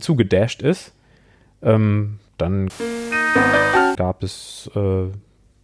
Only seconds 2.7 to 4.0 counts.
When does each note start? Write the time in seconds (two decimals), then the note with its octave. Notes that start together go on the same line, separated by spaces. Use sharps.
2.80 A#3
3.12 D#4 D#7
3.35 G#1 B3 C4
3.53 B4 D5 G6
3.73 C#4 F#4 G5 A5 F6